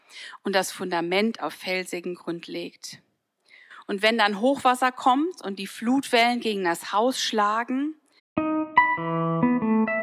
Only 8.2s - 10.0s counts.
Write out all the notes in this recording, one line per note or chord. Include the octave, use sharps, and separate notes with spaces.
D#4
B5
E3
B3
A3
E5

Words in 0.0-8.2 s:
und das Fundament auf felsigen Grund legt. Und wenn dann Hochwasser kommt und die Flutwellen gegen das Haus schlagen,